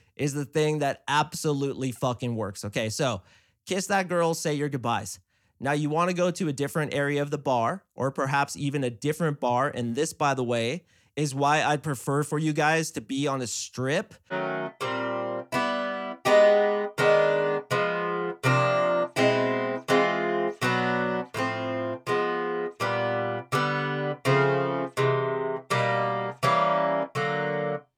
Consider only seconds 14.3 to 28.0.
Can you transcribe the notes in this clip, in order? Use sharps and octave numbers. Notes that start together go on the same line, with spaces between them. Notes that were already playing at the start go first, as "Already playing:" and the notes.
Already playing: D#3 F#3 A3 C#4
A#2 G3 C4
G3 B3 E4
G#3 B3 D#4 G4
D#3 G#3 B3 D4
F3 G#3 B3
C3 F3 A#3 D4
B2 G#3 C4 E4
E3 G#3 C4 F4
B2 F#3 B3 D4
A2 F3 A3 C4
F3 G#3 B3
A#2 G3 B3
D3 G3 B3
C#3 F3 A3 C4
C3 E3 G#3
B2 G3 A#3 D#4
E3 G3 A#3 C#4
D3 F#3 A#3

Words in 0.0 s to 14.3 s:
is the thing that absolutely fucking works. Okay, so kiss that girl, say your goodbyes. Now, you want to go to a different area of the bar, or perhaps even a different bar. And this, by the way, is why I'd prefer for you guys to be on a strip